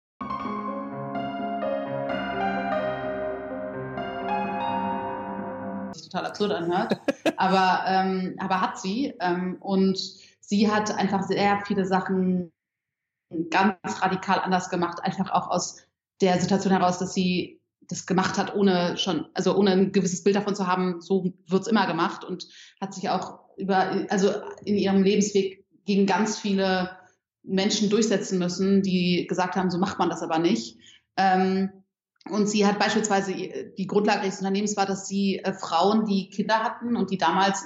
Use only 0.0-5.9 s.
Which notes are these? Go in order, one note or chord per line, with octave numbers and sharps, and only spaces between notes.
C#2 C#6
C6
C#6
G#3
C#4
C#3
C#2 F5
G#3
C#4 D#5
C#3
C2 F5
G3
G5
C4
D#5
C3
C2
G3
C4
C3
G#1 F5
G3
G#5
G#1
A#5
G2
G#1
G3
G#1
G2